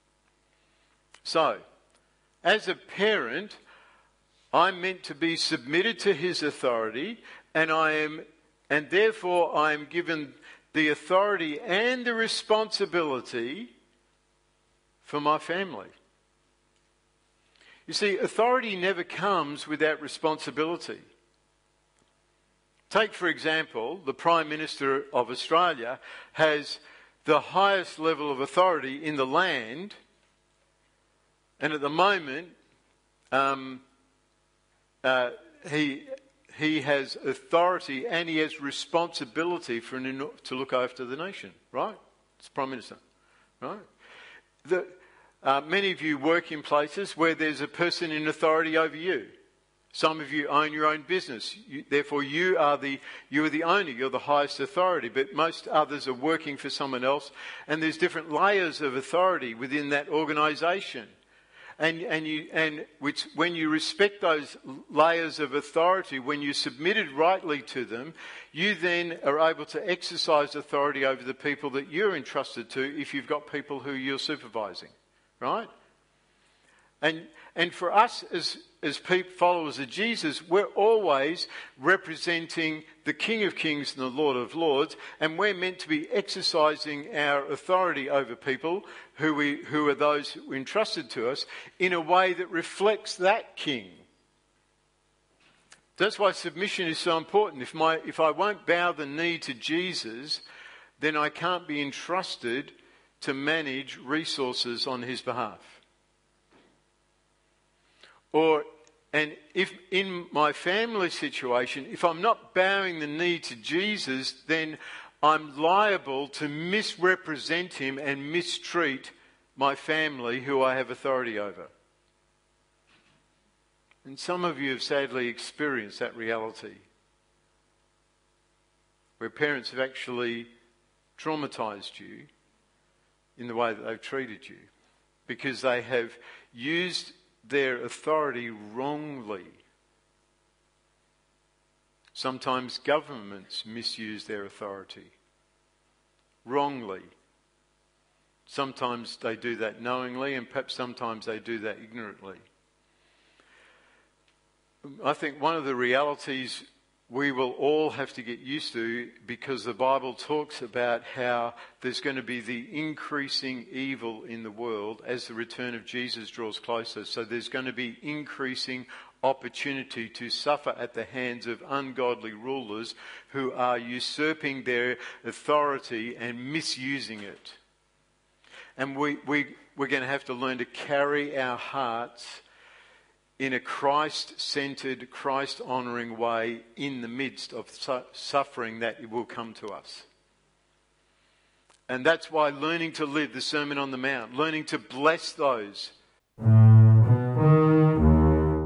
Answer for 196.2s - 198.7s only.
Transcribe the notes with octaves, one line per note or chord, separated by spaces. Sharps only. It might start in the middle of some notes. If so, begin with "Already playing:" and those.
A2
B2
D#3
D#2